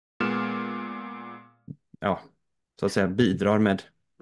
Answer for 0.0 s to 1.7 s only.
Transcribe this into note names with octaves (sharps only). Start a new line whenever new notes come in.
A#2 G#3 B3 F6 E7